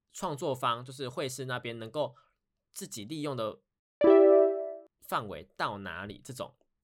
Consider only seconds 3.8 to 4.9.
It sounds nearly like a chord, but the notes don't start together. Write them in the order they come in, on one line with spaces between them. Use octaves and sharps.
D5 E4 G4 E5